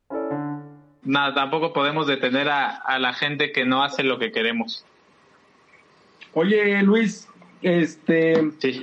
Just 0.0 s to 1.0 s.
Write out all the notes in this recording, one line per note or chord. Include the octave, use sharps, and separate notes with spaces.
C#4 E4 A4 D5
D3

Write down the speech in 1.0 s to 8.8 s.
Nada, tampoco podemos detener a, a la gente que no hace lo que queremos. Oye, Luis, este, Sí.